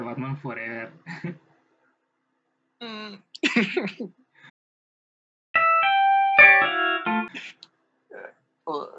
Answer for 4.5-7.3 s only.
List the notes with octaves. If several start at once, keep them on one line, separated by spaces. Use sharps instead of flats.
E5
G5
G4 C#5 D5
E4 F#4 F5
A3 F4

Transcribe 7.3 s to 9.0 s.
Oh,